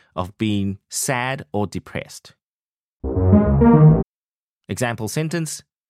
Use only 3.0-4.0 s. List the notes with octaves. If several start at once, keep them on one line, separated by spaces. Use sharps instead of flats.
C2
F#2
G#3
C#2
A#3
D#3
A1